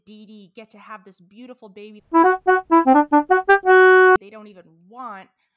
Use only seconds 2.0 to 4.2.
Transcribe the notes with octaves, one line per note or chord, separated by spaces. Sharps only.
E4
F#4
F#4
E4
C4
D4
D4
F#4
G4
F#4